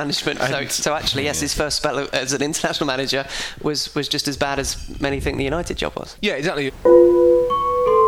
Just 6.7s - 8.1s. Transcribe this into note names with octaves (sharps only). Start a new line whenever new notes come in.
F4 B4
C#6
A4 C6